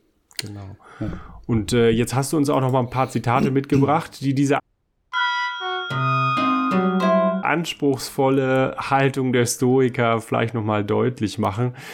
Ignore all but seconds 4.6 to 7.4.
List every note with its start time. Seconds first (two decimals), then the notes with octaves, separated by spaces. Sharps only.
5.14 B5 F6 F#6
5.61 F#4
5.90 C3 D#6
6.37 C4 D#4 F5
6.71 F#3 G3
7.00 E4 C5